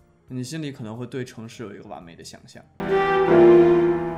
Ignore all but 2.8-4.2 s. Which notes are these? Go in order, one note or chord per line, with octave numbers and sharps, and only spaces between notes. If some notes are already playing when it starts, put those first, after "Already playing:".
Already playing: E2 E3 G3
G4
E2 E3 G3 A#3 E4 F4